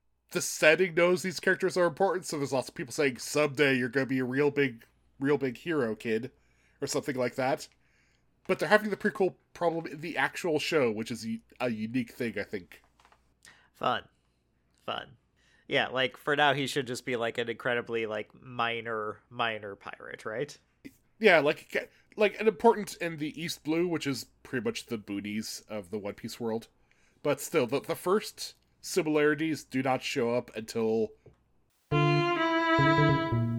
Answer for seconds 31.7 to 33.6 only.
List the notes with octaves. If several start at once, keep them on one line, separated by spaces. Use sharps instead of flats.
D3 F4
E4
C#3
D3
D3
C#3
A#2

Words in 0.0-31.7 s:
the setting knows these characters are important, so there's lots of people saying someday you're gonna be a real big, real big hero, kid, or something like that. But they're having the prequel problem in the actual show, which is a unique thing, I think. Fun, fun. Yeah, like for now, he should just be like an incredibly like minor, minor pirate, right? Yeah, like like an important in the East Blue, which is pretty much the boonies of the One Piece world. But still, the the first similarities do not show up until